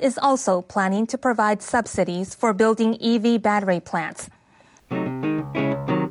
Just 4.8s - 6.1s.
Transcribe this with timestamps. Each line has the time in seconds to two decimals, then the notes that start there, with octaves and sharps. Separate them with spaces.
4.91 C3 F#3 A3 D#4
5.06 C3
5.23 D#3 G#3 D#4
5.38 C#2
5.55 C#3 G#3 C#4 E4
5.72 C#2
5.88 C3 D#3 F#3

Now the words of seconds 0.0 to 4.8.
is also planning to provide subsidies for building EV battery plants.